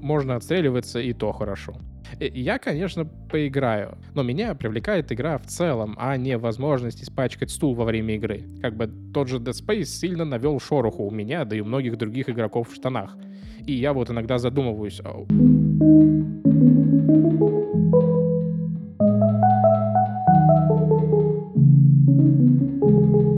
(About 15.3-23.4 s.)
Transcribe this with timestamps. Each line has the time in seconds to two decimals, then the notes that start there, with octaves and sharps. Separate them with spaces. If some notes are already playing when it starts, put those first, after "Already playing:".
Already playing: D#2 D#3 G#3
15.39 B3
15.81 D#4
16.45 E2 D#3 A3 C#4
16.61 B3
16.77 C#4
16.93 C#4
17.09 D#4
17.24 E4
17.41 G#4
17.57 G#4
17.73 F#2 E3 G#3
17.93 B4
18.14 B4
19.00 A2 G#3 D#5
19.22 E5
19.43 F#5
19.64 E5
19.95 F#5
20.27 E2 D#3 F#3 F#5
20.49 E5
20.70 A4
20.91 A4
21.13 G#4
21.55 C#2 C#3 E3 A3
22.08 C#4
22.19 D#4
22.40 B3
22.61 C#4
22.82 D#2 C#3 E3 G#3 G#4
22.98 G#4
23.14 G#4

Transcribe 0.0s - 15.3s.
можно отстреливаться и то хорошо. Э, я, конечно, поиграю, но меня привлекает игра в целом, а не возможность испачкать стул во время игры. Как бы тот же Dead Space сильно навел шороху у меня, да и у многих других игроков в штанах. И я вот иногда задумываюсь, а,